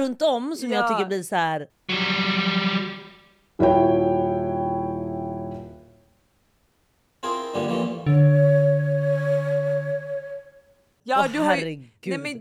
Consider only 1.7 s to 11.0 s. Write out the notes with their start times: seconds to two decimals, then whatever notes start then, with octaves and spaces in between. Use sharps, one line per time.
1.89 F#3 G3
3.59 D#1 E4 F#4 C#5 G5
7.23 C4 E4 F4 G#4 A#4 C6
7.54 G2 A#2 D3 G3 G#3 A#3
7.68 A#1 A#2 E3 F3 G3 A3
8.06 D3 C#5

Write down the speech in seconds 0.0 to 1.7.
runt om som jag Ja. tycker blir så här.